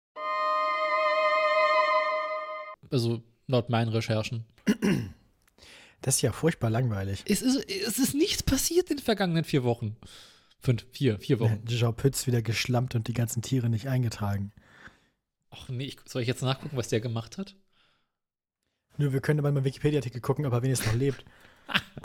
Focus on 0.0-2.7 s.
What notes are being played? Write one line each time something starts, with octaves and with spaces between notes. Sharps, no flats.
D#5 C6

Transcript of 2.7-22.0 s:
Also, laut meinen Recherchen. Das ist ja furchtbar langweilig. Es ist, es ist nichts passiert in den vergangenen vier Wochen. Fünf, vier, vier Wochen. Jean Pütz wieder geschlampt und die ganzen Tiere nicht eingetragen. Ach nee, ich, soll ich jetzt nachgucken, was der gemacht hat? Nur wir können aber mal Wikipedia-Artikel gucken, aber wen es noch lebt.